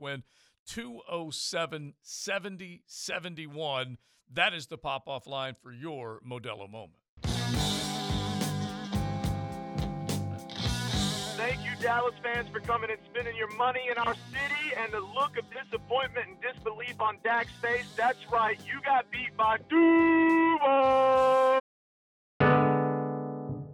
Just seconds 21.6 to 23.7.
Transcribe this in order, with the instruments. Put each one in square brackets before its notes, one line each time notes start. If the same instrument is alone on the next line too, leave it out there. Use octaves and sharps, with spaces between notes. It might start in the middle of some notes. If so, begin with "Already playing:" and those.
[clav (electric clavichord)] D3 G#3 B3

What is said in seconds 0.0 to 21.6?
win, 207 70 71. That is the pop off line for your Modelo moment. Dallas fans, for coming and spending your money in our city and the look of disappointment and disbelief on Dak's face. That's right, you got beat by Duval.